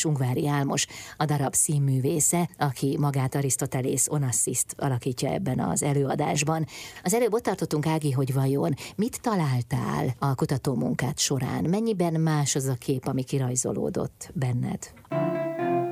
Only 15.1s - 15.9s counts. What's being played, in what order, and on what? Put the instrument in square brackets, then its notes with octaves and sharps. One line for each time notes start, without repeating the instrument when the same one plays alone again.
[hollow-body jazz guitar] D2 D3 F3 E4
E4
C2 C3 F3 F4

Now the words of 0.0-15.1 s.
Ungvári Álmos, a darab színművésze, aki magát Arisztotelész Onassiszt alakítja ebben az előadásban. Az előbb ott tartottunk, Ági, hogy vajon mit találtál a kutatómunkát során? Mennyiben más az a kép, ami kirajzolódott benned?